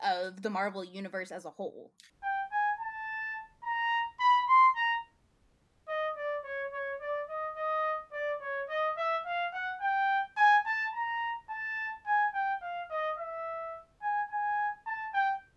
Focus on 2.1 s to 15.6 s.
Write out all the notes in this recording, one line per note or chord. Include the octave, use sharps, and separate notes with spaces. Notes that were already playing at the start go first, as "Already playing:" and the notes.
G5
G#5
A5
A#5
B5
C6
A#5
D#5
D5
C#5
C#5
D5
D#5
D#5
D5
C#5
D#5
E5
F5
F#5
G5
G#5
A5
A#5
A5
G#5
G5
F5
D#5
E5
G#5
G#5
A5
G5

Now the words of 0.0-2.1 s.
of the Marvel universe as a whole.